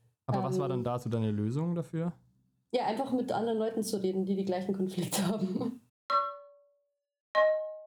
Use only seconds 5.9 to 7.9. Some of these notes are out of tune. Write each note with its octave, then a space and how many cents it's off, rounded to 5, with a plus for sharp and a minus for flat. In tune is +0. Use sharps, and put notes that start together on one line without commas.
D5 -40 C#6 -10 E6 +45
D#5 +0 G#5 +5 C6 +35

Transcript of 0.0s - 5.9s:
Aber ähm, was war dann ähm, dazu deine Lösung dafür? Ja, einfach mit anderen Leuten zu reden, die die gleichen Konflikte haben.